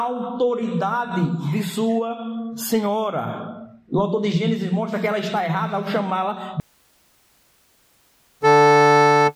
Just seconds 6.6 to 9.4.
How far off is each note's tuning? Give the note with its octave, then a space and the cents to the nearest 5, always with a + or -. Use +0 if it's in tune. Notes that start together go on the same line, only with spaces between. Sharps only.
D3 +0 A4 +0